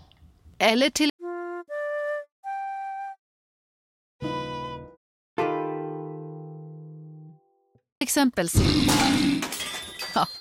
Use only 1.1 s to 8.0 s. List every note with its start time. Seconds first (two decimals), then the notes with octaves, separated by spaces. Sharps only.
1.21 F4
1.69 D5
2.44 G5
4.22 D#1 C2 C#3 F3 A#3 D#4 B4 B5
5.38 D#3 F4 G4 A4 B4 D6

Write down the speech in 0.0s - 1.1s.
Eller till